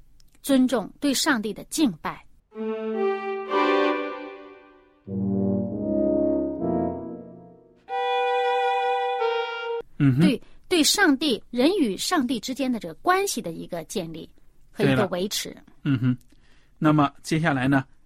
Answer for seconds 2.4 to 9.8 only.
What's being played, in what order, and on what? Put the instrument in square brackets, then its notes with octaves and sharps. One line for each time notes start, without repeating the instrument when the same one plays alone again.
[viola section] A3
G4
D4 F#4 G4 B4 C5 D5
[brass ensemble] G2 A#2
C#2 D#4
F2 B2 A#3 E4
[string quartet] B4 [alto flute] G5
[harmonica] A#4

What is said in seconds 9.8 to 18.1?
嗯，对对上帝人与上帝之间的这个关系的一个建立和一个维持。嗯哼。那么接下来呢，